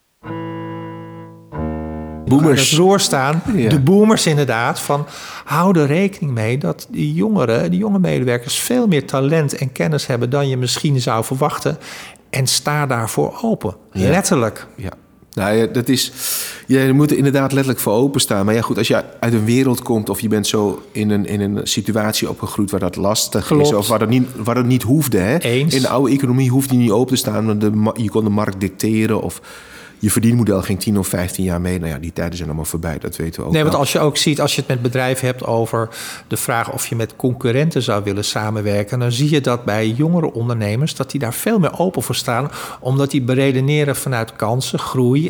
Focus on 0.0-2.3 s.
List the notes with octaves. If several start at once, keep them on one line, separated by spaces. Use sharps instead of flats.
A2 E3
D#2